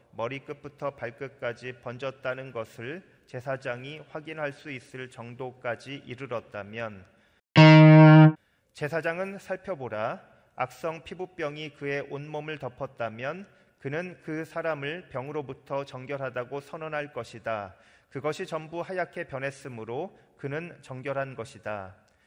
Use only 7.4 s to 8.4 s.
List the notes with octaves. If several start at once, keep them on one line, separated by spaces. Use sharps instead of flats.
D#3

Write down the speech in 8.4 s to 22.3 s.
제사장은 살펴보라 악성 피부병이 그의 온몸을 덮었다면 그는 그 사람을 병으로부터 정결하다고 선언할 것이다. 그것이 전부 하얗게 변했으므로 그는 정결한 것이다.